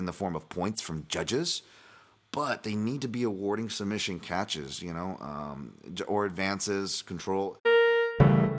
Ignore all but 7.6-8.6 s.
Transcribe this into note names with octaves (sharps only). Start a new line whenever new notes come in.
A#4
C#3 E3 G3 A3